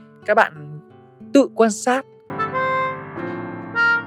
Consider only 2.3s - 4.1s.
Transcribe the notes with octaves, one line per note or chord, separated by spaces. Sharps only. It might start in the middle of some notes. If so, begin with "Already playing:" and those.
Already playing: A1 G2 D3 G3 C4
A4
C5
A#1 A2 F3 C4
A#4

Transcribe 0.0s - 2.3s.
các bạn tự quan sát